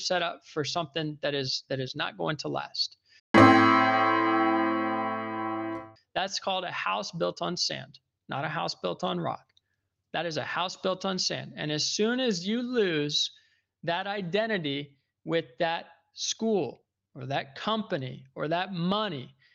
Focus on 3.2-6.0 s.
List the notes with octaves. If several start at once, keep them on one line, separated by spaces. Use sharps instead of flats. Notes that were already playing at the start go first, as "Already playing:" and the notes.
A2 C4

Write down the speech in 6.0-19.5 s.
That's called a house built on sand, not a house built on rock. That is a house built on sand. And as soon as you lose that identity with that school or that company or that money,